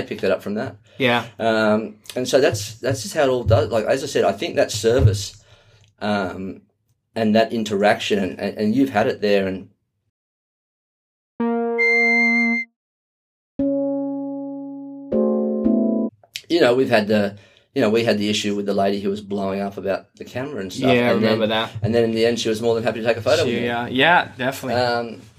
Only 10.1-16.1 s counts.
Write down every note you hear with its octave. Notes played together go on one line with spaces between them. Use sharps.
A#3
C7
C#4
A3 F#4 G#4 A4 C5 D5
A3 B3 C#4 E4